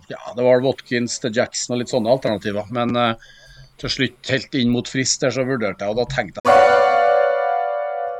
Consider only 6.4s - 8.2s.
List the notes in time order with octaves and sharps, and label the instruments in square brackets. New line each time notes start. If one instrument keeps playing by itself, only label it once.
[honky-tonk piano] B4 C#5 D5 F5 F#5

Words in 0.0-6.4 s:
Ja, det var Watkins til Jackson og litt sånne alternativer. Men uh, til slutt, helt inn mot frist der, så vurderte jeg, og da tenkte